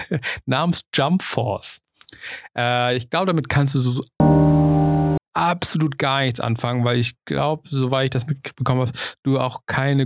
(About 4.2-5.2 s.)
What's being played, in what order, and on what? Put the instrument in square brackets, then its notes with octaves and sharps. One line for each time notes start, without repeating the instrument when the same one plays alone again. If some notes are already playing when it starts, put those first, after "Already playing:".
Already playing: [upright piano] D#2 D#3 G3 D4